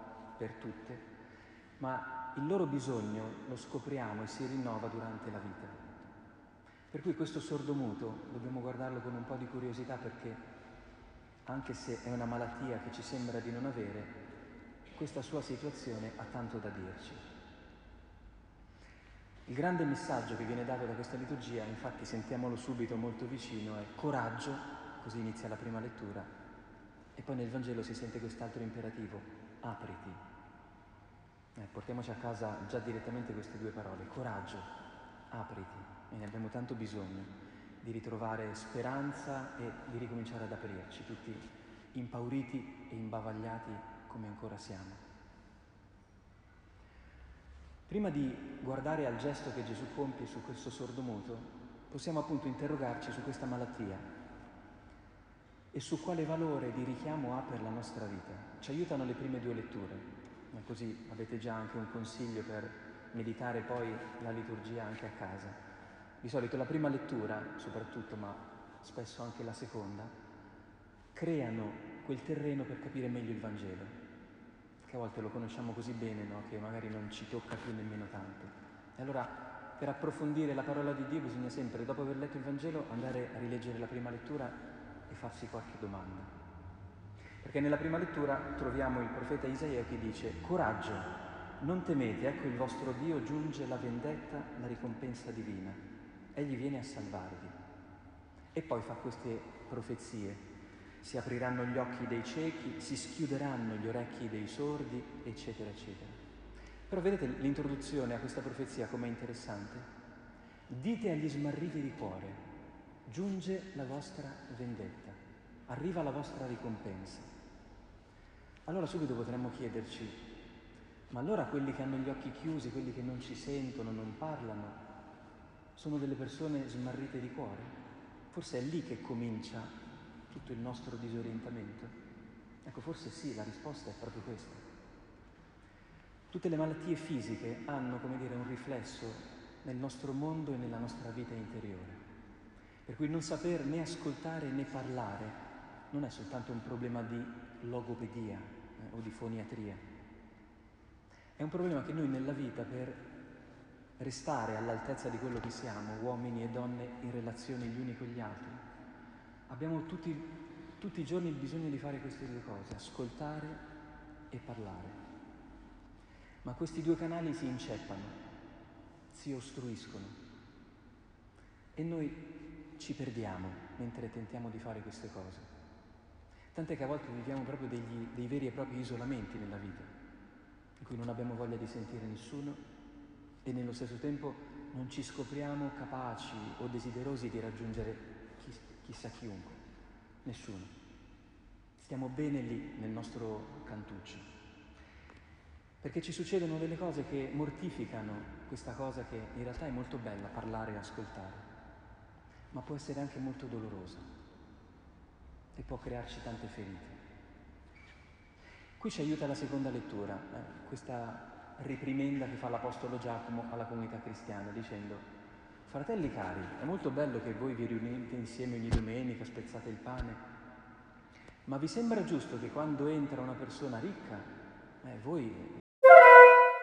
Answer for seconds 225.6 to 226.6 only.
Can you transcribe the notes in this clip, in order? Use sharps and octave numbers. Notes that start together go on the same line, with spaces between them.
C5
F5
E5
B4